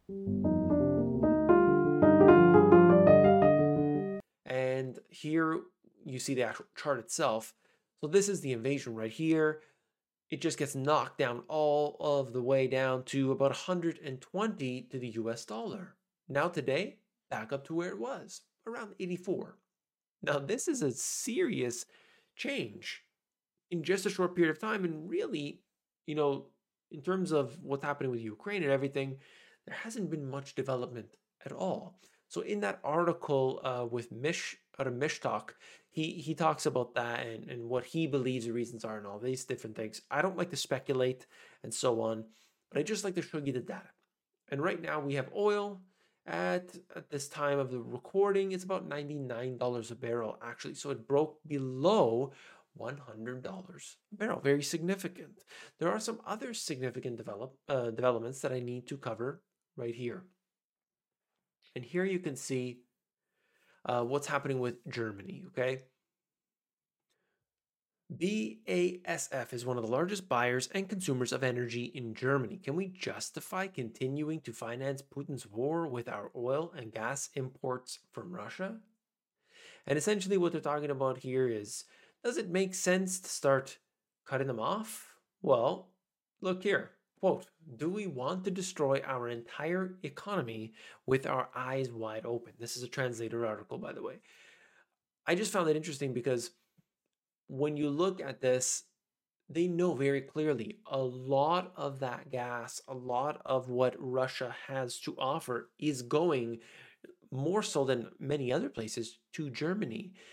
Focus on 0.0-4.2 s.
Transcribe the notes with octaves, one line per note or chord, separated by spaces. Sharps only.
G3
G1
F2 D#4
F2
D4
C3
A#3
D2
D#4
D2
G3 F4
D3
D3
G2 D#4
D3 G4
F4
F3
G2 G#4
F3 F4
G2 D5
D3 D#5
G3 F5
D3 D#5
D3
D3
G3